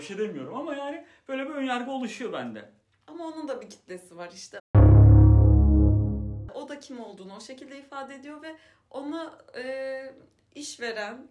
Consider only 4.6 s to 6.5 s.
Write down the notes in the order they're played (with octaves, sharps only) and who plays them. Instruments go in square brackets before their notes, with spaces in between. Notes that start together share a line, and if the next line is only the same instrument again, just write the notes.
[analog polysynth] C#2 G#2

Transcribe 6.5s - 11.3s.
O da kim olduğunu o şekilde ifade ediyor ve ona e, iş veren,